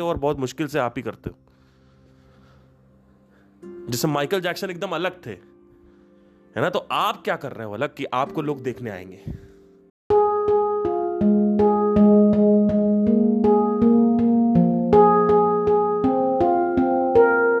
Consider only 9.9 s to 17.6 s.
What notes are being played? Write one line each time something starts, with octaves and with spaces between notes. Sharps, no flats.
G#4
G#4
F4
G#3
G#4
G#3
G#3
G#3
A#3
G#4
A#3
A#3
F3
G#4
G#4
G#4
C4
F4
C4
A#4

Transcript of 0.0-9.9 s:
हो और बहुत मुश्किल से आप ही करते हो। जैसे माइकल जैक्सन एकदम अलग थे। है ना? तो आप क्या कर रहे हो अलग कि आपको लोग देखने आएँगे?